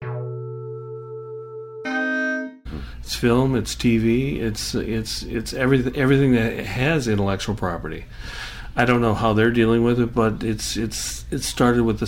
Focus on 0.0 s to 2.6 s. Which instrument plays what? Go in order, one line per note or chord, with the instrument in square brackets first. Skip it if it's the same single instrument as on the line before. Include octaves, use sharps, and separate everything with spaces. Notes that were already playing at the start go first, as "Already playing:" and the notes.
[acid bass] B2 [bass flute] A4
[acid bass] C4 [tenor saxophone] D#4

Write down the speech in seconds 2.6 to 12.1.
It's film, it's TV, it's it's it's everything everything that has intellectual property. I don't know how they're dealing with it, but it's it's it started with the